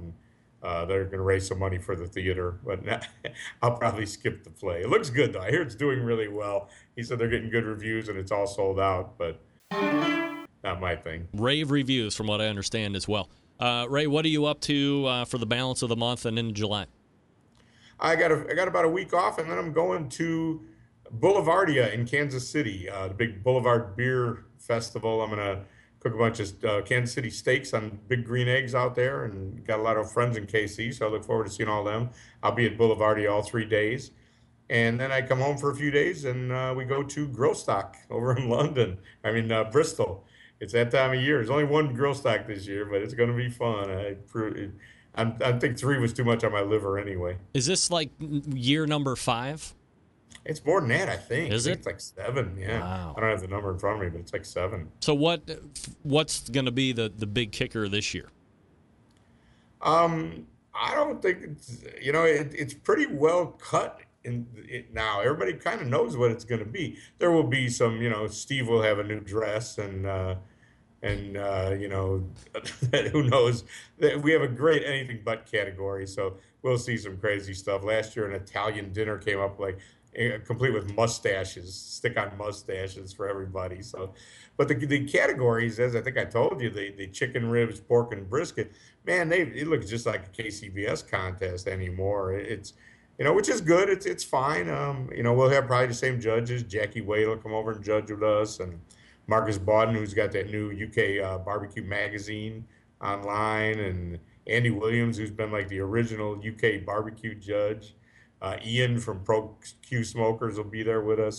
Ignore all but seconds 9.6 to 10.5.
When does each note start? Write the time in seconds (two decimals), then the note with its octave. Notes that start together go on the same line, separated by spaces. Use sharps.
9.71 G3
9.81 D4
9.91 D3
10.01 E4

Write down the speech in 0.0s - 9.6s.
And uh, they're going to raise some money for the theater, but I'll probably skip the play. It looks good though. I hear it's doing really well. He said they're getting good reviews and it's all sold out, but